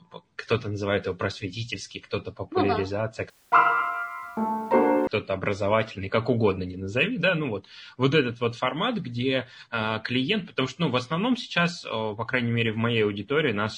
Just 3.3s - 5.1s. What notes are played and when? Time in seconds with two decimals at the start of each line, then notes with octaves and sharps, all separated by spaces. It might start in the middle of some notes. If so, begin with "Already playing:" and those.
3.52 F5 B5 C6 D6 E6 F6
4.37 A3
4.71 A#3 D4 F#4 A4 C5 A#5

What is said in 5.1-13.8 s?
кто-то образовательный, как угодно не назови, да, ну вот, вот этот вот формат, где э, клиент, потому что, ну, в основном сейчас, э, по крайней мере, в моей аудитории нас